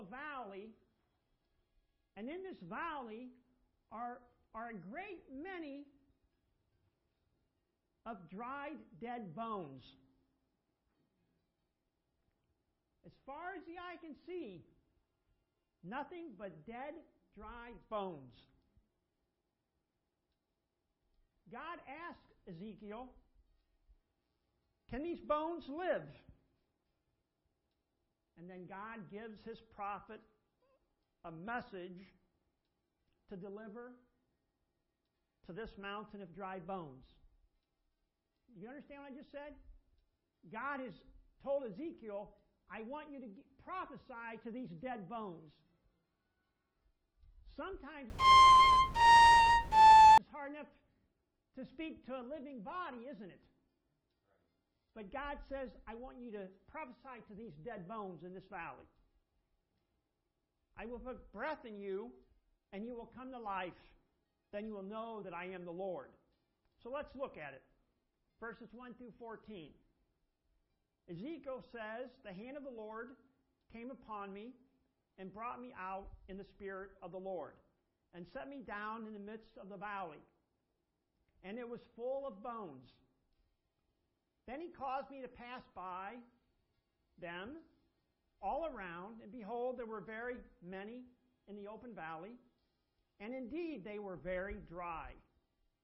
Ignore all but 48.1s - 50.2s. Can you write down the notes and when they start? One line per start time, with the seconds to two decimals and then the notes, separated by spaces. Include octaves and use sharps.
48.22 C6
48.98 A#5
49.75 A5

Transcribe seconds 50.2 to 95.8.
it's hard enough to speak to a living body, isn't it? But God says, I want you to prophesy to these dead bones in this valley. I will put breath in you, and you will come to life. Then you will know that I am the Lord. So let's look at it. Verses 1 through 14. Ezekiel says, The hand of the Lord came upon me and brought me out in the spirit of the Lord, and set me down in the midst of the valley. And it was full of bones. Then he caused me to pass by them all around, and behold, there were very many in the open valley, and indeed they were very dry.